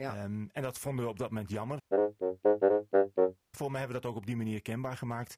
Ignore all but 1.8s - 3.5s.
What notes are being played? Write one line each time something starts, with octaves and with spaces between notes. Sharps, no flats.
G2
G#2
F#2
G#2
G2
G#2
G2
F#2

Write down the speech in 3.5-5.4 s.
Volgens mij hebben we dat ook op die manier kenbaar gemaakt.